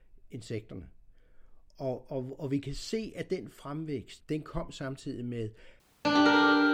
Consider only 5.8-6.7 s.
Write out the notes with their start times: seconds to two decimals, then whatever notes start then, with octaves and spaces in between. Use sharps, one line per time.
6.05 D4
6.15 G4
6.25 A#4